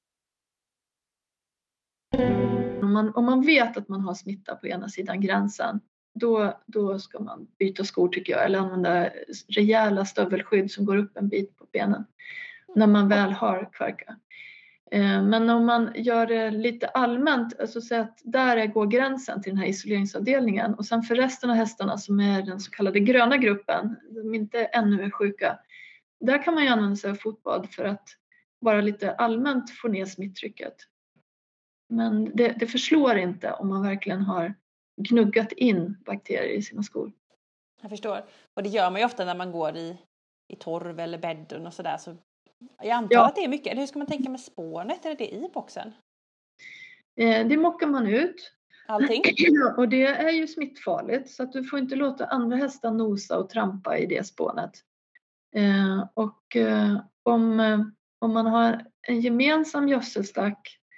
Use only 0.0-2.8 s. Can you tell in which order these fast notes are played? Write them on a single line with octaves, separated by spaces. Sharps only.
C4 B3 A#2 G3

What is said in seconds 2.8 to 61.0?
Om man, om man vet att man har smitta på ena sidan gränsen då, då ska man byta skor tycker jag eller använda rejäla stövelskydd som går upp en bit på benen när man väl har kvarka. Eh, men om man gör det lite allmänt, alltså så att där går gränsen till den här isoleringsavdelningen och sen för resten av hästarna som är den så kallade gröna gruppen, som inte ännu är sjuka, där kan man ju använda sig av fotbad för att bara lite allmänt få ner smittrycket. Men det, det förslår inte om man verkligen har gnuggat in bakterier i sina skor. Jag förstår. Och det gör man ju ofta när man går i, i torv eller bädden och sådär. Så jag antar ja. att det är mycket. Hur ska man tänka med spånet? Är det i boxen? Eh, det mockar man ut. Allting? och det är ju smittfarligt så att du får inte låta andra hästar nosa och trampa i det spånet. Eh, och eh, om, om man har en gemensam gödselstack